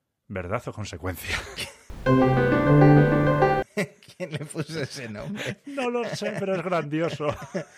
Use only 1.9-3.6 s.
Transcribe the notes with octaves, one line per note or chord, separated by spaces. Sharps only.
C3 C5
G4
B3
D4
D3 C5
G4
B3
D4
C5
G4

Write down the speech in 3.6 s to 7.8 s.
¿Quién le puso ese nombre? No lo sé, pero es grandioso.